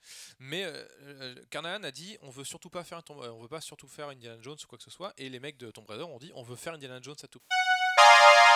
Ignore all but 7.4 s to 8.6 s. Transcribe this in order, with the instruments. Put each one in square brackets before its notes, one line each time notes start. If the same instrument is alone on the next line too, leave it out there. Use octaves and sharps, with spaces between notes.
[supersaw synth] F#5
D5 F5 G#5 A#5 C6 D#6